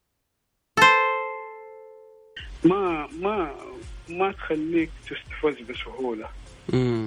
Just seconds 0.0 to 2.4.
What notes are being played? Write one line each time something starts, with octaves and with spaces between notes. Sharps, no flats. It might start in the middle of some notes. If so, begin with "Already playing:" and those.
A4 C5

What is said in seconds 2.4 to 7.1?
ما ما ما تخليك تستفز بسهولة مم.